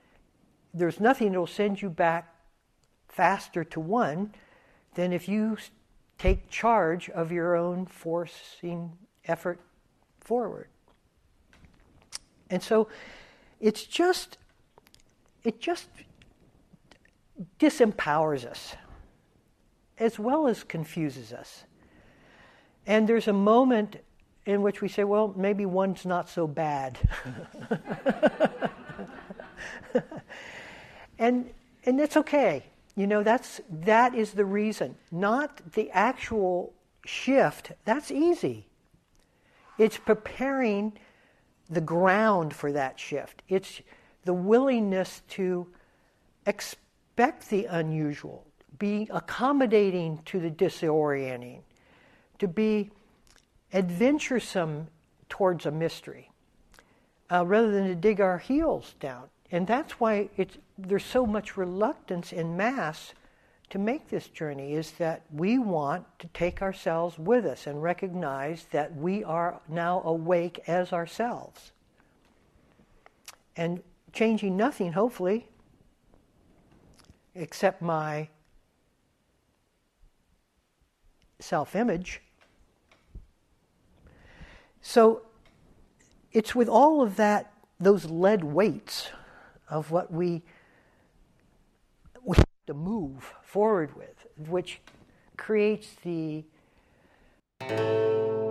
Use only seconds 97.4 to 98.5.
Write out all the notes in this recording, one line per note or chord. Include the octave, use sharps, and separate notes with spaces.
C3
A2
A3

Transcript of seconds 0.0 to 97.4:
There's nothing that will send you back faster to one than if you take charge of your own forcing effort forward. And so it's just, it just disempowers us as well as confuses us. And there's a moment in which we say, well, maybe one's not so bad. and and it's okay. You know, that's that is the reason. Not the actual shift. That's easy. It's preparing the ground for that shift. It's the willingness to expect the unusual, be accommodating to the disorienting, to be adventuresome towards a mystery, uh, rather than to dig our heels down. And that's why there's so much reluctance in mass to make this journey is that we want to take ourselves with us and recognize that we are now awake as ourselves. And changing nothing, hopefully, except my self image. So it's with all of that, those lead weights of what we, we have to move forward with, which creates the